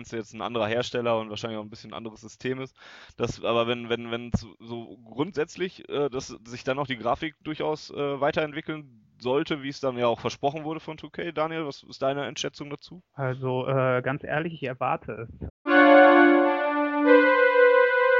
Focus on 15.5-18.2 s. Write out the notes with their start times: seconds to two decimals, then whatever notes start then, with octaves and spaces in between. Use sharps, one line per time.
15.65 D4 F4 C#5 F#5
16.44 D4
17.04 B4 C5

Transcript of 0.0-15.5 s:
es jetzt ein anderer Hersteller und wahrscheinlich auch ein bisschen anderes System ist, dass, aber wenn, wenn, wenn so grundsätzlich, äh, dass sich dann auch die Grafik durchaus äh, weiterentwickeln sollte, wie es dann ja auch versprochen wurde von 2K. Daniel, was ist deine Einschätzung dazu? Also äh, ganz ehrlich, ich erwarte es.